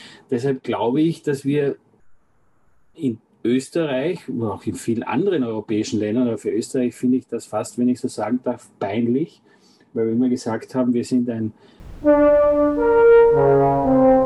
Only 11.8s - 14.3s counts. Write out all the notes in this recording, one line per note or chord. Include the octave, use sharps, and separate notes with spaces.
D4
A#4
C#3
C4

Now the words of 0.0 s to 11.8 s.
Deshalb glaube ich, dass wir in Österreich oder auch in vielen anderen europäischen Ländern, aber für Österreich finde ich das fast, wenn ich so sagen darf, peinlich, weil wir immer gesagt haben, wir sind ein,